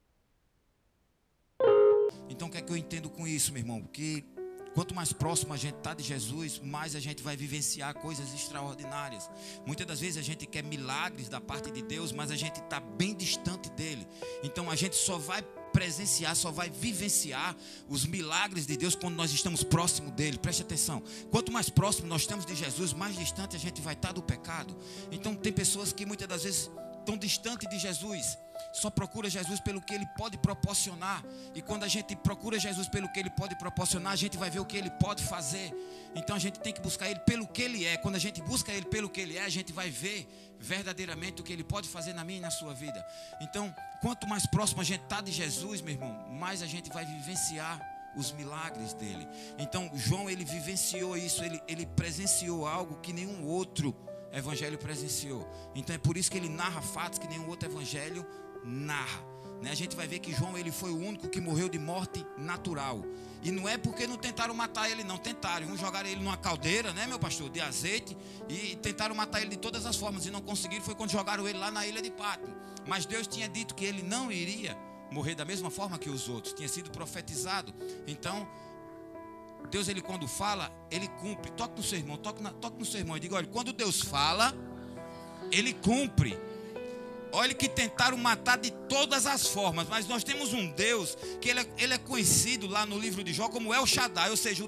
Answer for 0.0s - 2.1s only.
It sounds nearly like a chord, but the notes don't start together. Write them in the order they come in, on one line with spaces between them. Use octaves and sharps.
C5 A#4 G#4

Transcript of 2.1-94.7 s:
Então o que é que eu entendo com isso, meu irmão? Que Quanto mais próximo a gente está de Jesus, mais a gente vai vivenciar coisas extraordinárias. Muitas das vezes a gente quer milagres da parte de Deus, mas a gente está bem distante dele. Então a gente só vai presenciar, só vai vivenciar os milagres de Deus quando nós estamos próximo dele. Preste atenção. Quanto mais próximo nós estamos de Jesus, mais distante a gente vai estar do pecado. Então tem pessoas que muitas das vezes tão distante de Jesus, só procura Jesus pelo que ele pode proporcionar. E quando a gente procura Jesus pelo que ele pode proporcionar, a gente vai ver o que ele pode fazer. Então a gente tem que buscar ele pelo que ele é. Quando a gente busca ele pelo que ele é, a gente vai ver verdadeiramente o que ele pode fazer na minha e na sua vida. Então, quanto mais próximo a gente está de Jesus, meu irmão, mais a gente vai vivenciar os milagres dele. Então, João ele vivenciou isso, ele, ele presenciou algo que nenhum outro evangelho presenciou. Então é por isso que ele narra fatos que nenhum outro evangelho narra. Né? A gente vai ver que João ele foi o único que morreu de morte natural. E não é porque não tentaram matar ele, não. Tentaram. Um jogaram ele numa caldeira, né, meu pastor, de azeite. E tentaram matar ele de todas as formas. E não conseguiram. Foi quando jogaram ele lá na ilha de Patmos. Mas Deus tinha dito que ele não iria morrer da mesma forma que os outros. Tinha sido profetizado. Então, Deus, ele quando fala, ele cumpre. Toque no seu irmão, toque, na, toque no seu irmão e diga: olha, quando Deus fala, ele cumpre. Olha que tentaram matar de todas as formas, mas nós temos um Deus que ele é, ele é conhecido lá no livro de Jó como El Shaddai, ou seja, o